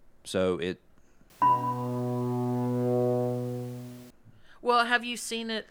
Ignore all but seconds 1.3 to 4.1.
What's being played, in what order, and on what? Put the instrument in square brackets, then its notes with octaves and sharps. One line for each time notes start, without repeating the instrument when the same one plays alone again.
[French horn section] B2 [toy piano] B5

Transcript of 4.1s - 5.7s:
well, have you seen it?